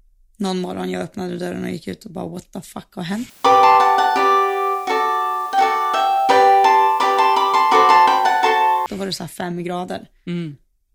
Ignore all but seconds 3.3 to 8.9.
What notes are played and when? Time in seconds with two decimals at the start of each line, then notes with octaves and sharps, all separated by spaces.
3.44 G4 B4 D5 B5 D6
3.63 A5 C6
3.80 F#5 A5
3.98 F#5 A5
4.16 G4 B4 D5
4.87 F#4 A4 D5
5.53 G5
5.58 F#4 A4 D5 F#5
5.94 E5 G5
6.29 G4 B4 D5 G5 B5
6.64 A5 C6
7.00 G4 B4 D5 B5 D6
7.18 A5 C6
7.36 B5 D6
7.54 A5 C6
7.71 F#4 A4 C5 B5 D6
7.89 A5 C6
8.07 G5 B5
8.25 F#5 A5
8.43 F#4 A4 C5 A5 C6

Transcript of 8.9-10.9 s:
Då var det så här fem grader. Mm.